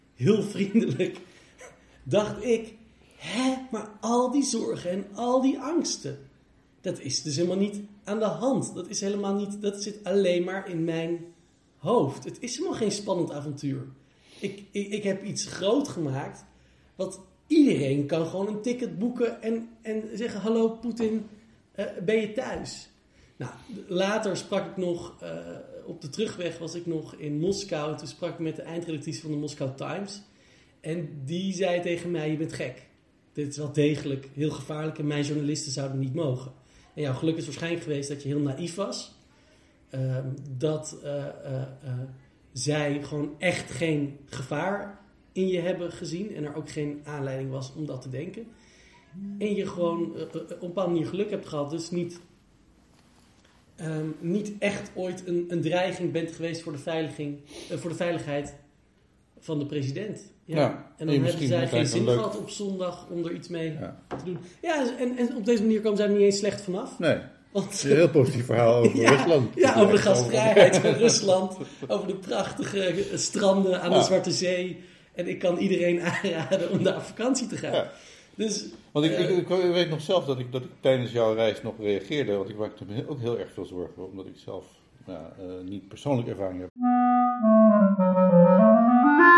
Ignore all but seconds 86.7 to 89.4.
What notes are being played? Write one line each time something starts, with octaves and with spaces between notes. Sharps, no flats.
B3
A3
G#3
G3
F#3
F#3
F3
F#3
A3
A#3
B3
D4
F4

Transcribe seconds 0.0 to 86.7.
heel vriendelijk, dacht ik, hè, maar al die zorgen en al die angsten, dat is dus helemaal niet aan de hand. Dat is helemaal niet, dat zit alleen maar in mijn hoofd. Het is helemaal geen spannend avontuur. Ik, ik, ik heb iets groot gemaakt. Wat iedereen kan gewoon een ticket boeken en, en zeggen: Hallo Poetin, eh, ben je thuis? Nou, later sprak ik nog, eh, op de terugweg was ik nog in Moskou. Toen sprak ik met de eindredactrice van de Moscow Times. En die zei tegen mij: Je bent gek. Dit is wel degelijk heel gevaarlijk en mijn journalisten zouden niet mogen. En jouw geluk is waarschijnlijk geweest dat je heel naïef was. Ehm, dat uh, zij gewoon echt geen gevaar in je hebben gezien. En er ook geen aanleiding was om dat te denken. En je gewoon op een bepaalde manier geluk hebt gehad. Dus niet, ehm, niet echt ooit een, een dreiging bent geweest voor de, veiliging, voor de veiligheid van de president. Ja. Ja, en dan en hebben zij geen zin gehad op zondag om er iets mee Ja. te doen. Ja, en, en op deze manier komen zij er niet eens slecht vanaf. Nee, Want, het is een heel positief verhaal over ja, Rusland. Ja, over de gastvrijheid van Rusland. Over de prachtige stranden aan de Zwarte Zee. En ik kan iedereen aanraden om daar op vakantie te gaan. Ja. Dus, Want ik, ik, eh, ik weet nog zelf dat ik, dat ik tijdens jouw reis nog reageerde. Want ik maakte me ook heel erg veel zorgen. Omdat ik zelf ja, eh, niet persoonlijk ervaring heb.